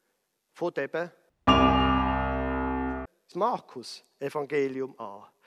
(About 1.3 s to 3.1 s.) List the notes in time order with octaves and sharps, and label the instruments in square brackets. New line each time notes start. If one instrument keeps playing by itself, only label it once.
[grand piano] C2 G#5 D6 F7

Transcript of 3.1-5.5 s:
das Markus-Evangelium an.